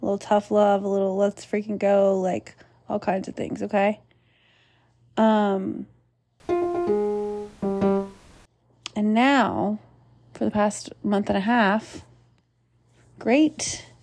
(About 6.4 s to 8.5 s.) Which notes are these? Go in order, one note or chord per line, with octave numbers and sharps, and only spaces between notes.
F4
F4
F4
G#3
G3
G3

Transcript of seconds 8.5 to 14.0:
and now, for the past month and a half, great,